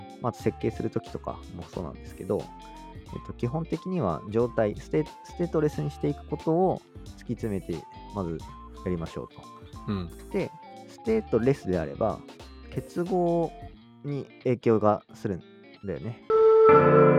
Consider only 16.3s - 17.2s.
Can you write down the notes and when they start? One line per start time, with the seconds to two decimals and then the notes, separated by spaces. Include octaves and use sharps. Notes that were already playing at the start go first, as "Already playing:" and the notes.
Already playing: A4
16.69 D3 F3 G#3 B3 D4